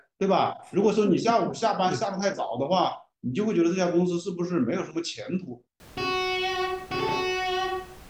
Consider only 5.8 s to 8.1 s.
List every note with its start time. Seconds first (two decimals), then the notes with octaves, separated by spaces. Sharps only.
5.98 F#4
6.91 F#4
7.00 A4
7.09 F#4